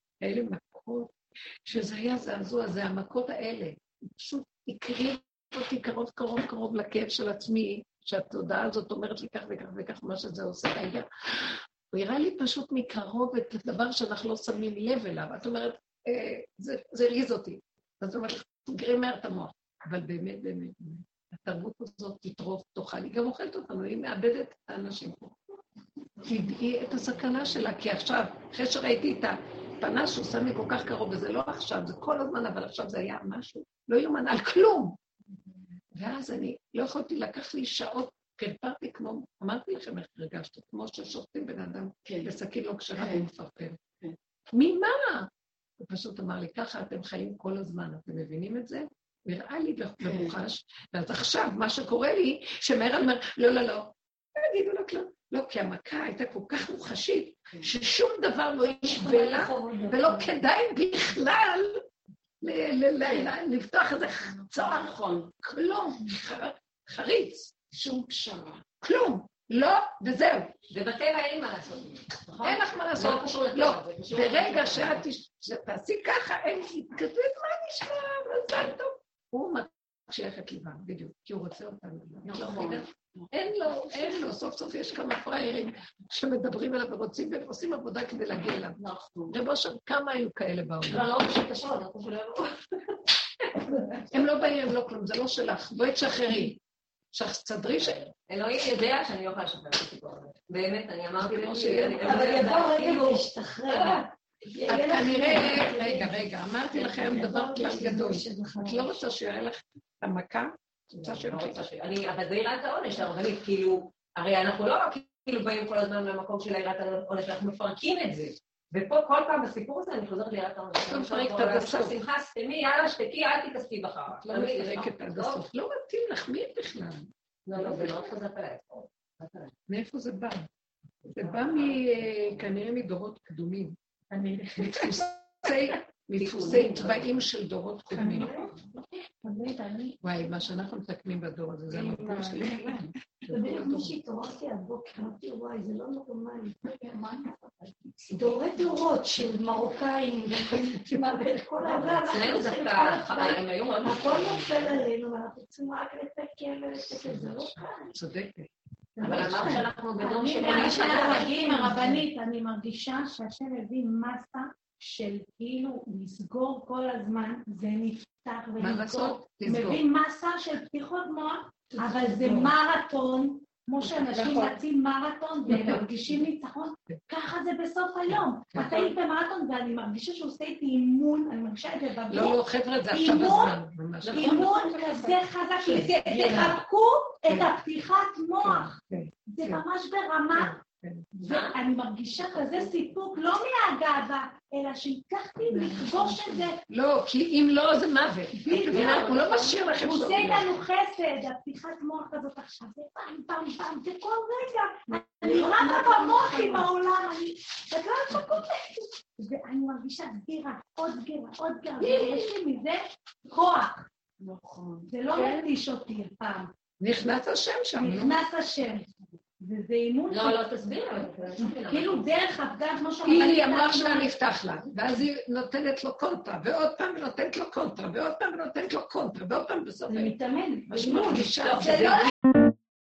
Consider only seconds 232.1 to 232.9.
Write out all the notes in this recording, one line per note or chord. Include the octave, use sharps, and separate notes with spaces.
C4
A2 A#3 D4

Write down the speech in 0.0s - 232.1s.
כאלה מכות, שזה היה זעזוע, זה המכות האלה. פשוט הקריב אותי קרוב קרוב קרוב לכאב של עצמי, שהתודעה הזאת אומרת לי כך וכך וכך, מה שזה עושה רגע. הוא הראה לי פשוט מקרוב את הדבר שאנחנו לא שמים לב אליו. את אומרת, אה, זה הרגיז אותי. אז הוא אומר, סגרי מהר את המוח. אבל באמת, באמת, התרבות הזאת תטרוף, תאכל, היא גם אוכלת אותנו, היא מאבדת את האנשים פה. תדעי את הסכנה שלה, כי עכשיו, אחרי שראיתי את הפנס שהוא שם לי כל כך קרוב, וזה לא עכשיו, זה כל הזמן, אבל עכשיו זה היה משהו, לא יאומן על כלום. ואז אני לא יכולתי, לקח לי שעות, קרפרתי כמו, אמרתי לכם איך הרגשתי, כמו ששופטים בן אדם כן. בסכין לא כשרה כן. ומפרפר. כן. ממה? הוא פשוט אמר לי, ככה אתם חיים כל הזמן, אתם מבינים את זה? נראה לי במוחש, ואז עכשיו, מה שקורה לי, שמהר אומר, לא, לא, לא, לא יגידו לו כלום. לא, כי המכה הייתה כל כך מוחשית, ששום דבר לא ישווה לה, ולא כדאי בכלל לפתוח איזה צוהר, נכון, כלום, חריץ, שום פשרה, כלום, לא, וזהו. ובטבע אין מה לעשות. אין לך מה לעשות. לא, ברגע שאת תעשי ככה, אין לי, כזה מה נשמע, מזל טוב. הוא מקשיח את ליבם, בדיוק, כי הוא רוצה אותנו. נכון. אין לו, אין לו, סוף סוף יש כמה פראיירים שמדברים עליו ורוצים, והם עושים עבודה כדי להגיע אליו. נכון. רב אושר, כמה היו כאלה בעולם? לא, לא, פשוט השעון, הם לא באים, הם לא כלום, זה לא שלך, בואי תשחררי. תסדרי ש... אלוהים יודע שאני לא יכולה לשחרר את הסיפור הזה. באמת, אני אמרתי. אבל יבוא רגע וישתחרר. את כנראה, רגע, רגע, אמרתי לכם דבר כלל גדול. את לא רוצה שיראה לך את המכה? אני, אבל זה יראת העונש, הרבנית, כאילו, הרי אנחנו לא כאילו באים כל הזמן מהמקום של יראת העונש, אנחנו מפרקים את זה. ופה כל פעם בסיפור הזה אני חוזרת ליראת העונש. אתה מפרק את הסוף. שמחה, סתמי, יאללה, שתקי, אל תתעסקי בחר. לא מפרקת עד הסוף. לא מתאים לך, מי בכלל? לא, לא, זה לא חוזר אליי. מאיפה זה בא? זה בא כנראה מדורות קדומים. מדפוסי טבעים של דורות קודמים. וואי, מה שאנחנו מתקנים בדור הזה, זה המקום שלי. מישהי התעוררתי הבוקר, אמרתי, וואי, זה לא נורמלי. דורי דורות של מרוקאים, כל העולם, הכל נופל עלינו, ואנחנו צריכים רק לתקן ולתקן, זה לא קל. צודקת. אבל אמרת שאנחנו בדור של... אני מרגישה שהשם הביא מסה של כאילו לסגור כל הזמן, זה נפתח ולסגור. מה לעשות? לסגור. מביא מסה של פתיחות מוח, אבל זה מרתון, כמו שאנשים נכון. רצים מרתון והם מרגישים ניצחון, ככה זה בסוף היום. נכון. אתה היית במרתון ואני מרגישה שהוא עושה איתי אימון, אני מרגישה את זה בגוף. לא, לא, חבר'ה, זה עכשיו הזמן. אימון זה חזק, תחבקו את הפתיחת מוח. כן, זה כן. ממש ברמה ואני מרגישה כזה סיפוק, לא מהגאווה, אלא שהצלחתי לכבוש את זה. לא, כי אם לא, זה מוות. הוא לא משאיר לכם הוא עושה איתנו חסד, הפתיחת מוח הזאת עכשיו, זה פעם, פעם, פעם, זה כל רגע. אני רבה במוח עם העולם, אני... בגלל שקופצת. ואני מרגישה סגירה, עוד סגירה, עוד סגירה, ויש לי מזה כוח. נכון. זה לא מתיש אותי הפעם. נכנס השם שם. נכנס השם. וזה אימון... לא, לא, תסביר. כאילו דרך הפגם, כמו שאומרים... היא אמרה שלה נפתח לה, ואז היא נותנת לו קונטרה, ועוד פעם היא נותנת לו קונטרה, ועוד פעם היא נותנת לו קונטרה, ועוד פעם בסוף... זה מתאמן. אימון. זה לא